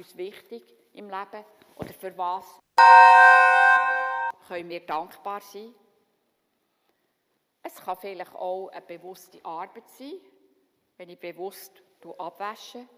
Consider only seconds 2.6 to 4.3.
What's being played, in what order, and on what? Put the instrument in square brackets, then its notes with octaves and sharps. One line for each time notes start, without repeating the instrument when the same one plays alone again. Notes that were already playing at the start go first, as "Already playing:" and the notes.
[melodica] C5 F#5 G5 [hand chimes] A#5